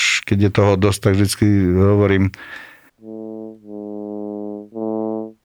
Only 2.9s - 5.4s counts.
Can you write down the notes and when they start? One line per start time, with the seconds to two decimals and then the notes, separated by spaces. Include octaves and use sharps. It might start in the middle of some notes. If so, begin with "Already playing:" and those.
3.01 A2
3.58 G#2
4.74 A2